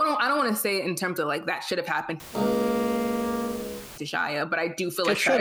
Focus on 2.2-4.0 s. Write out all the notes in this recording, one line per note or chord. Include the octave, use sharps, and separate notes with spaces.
C#2 A#3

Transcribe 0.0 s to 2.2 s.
don't I don't want to say it in terms of like that should have happened